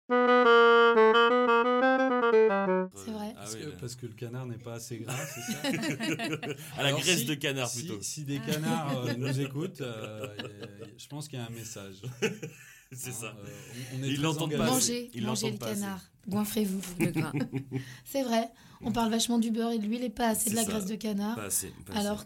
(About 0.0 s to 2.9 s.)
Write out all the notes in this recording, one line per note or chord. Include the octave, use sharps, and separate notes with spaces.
B3
B3
A#3
A3
A#3
B3
A#3
B3
C4
C4
B3
A#3
A3
G3
F#3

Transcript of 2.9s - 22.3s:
C'est vrai. Ah parce, ouais, que, là. parce, que, le canard n'est pas assez gras, c'est ça À la Alors graisse si, de canard, plutôt. Si, si des canards euh, nous écoutent, euh, je pense qu'il y a un message. C'est ça. Euh, on, on est Ils l'entendent pas. Mangez, Ils mangez le pas canard. Goinfrez-vous le gras. c'est vrai. On parle vachement du beurre et de l'huile et pas assez de la ça. graisse de canard. Pas assez, pas alors assez.